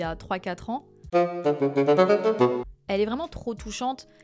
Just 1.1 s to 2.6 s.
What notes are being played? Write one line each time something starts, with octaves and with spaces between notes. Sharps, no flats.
F3
D3
C#3
C#3
D3
F#3
G#3
A3
B2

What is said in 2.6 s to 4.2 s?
elle est vraiment trop touchante